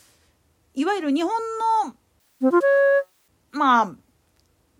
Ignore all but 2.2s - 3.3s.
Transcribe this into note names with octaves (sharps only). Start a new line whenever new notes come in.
C4
F4
C#5